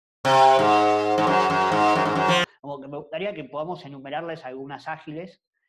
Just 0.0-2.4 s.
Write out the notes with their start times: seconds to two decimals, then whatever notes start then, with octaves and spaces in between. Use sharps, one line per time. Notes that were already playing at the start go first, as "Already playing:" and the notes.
0.25 C3
0.59 G#2
1.18 G#2
1.27 F#2
1.50 F#2
1.72 G#2
1.96 F#2
2.05 G#2
2.15 F#2
2.28 F3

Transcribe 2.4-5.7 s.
como que me gustaría que podamos enumerarles algunas ágiles